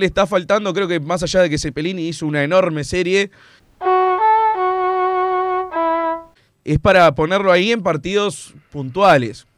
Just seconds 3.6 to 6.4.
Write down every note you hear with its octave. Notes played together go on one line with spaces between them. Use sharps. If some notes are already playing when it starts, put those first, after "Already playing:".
F#4
A4
F#4
E4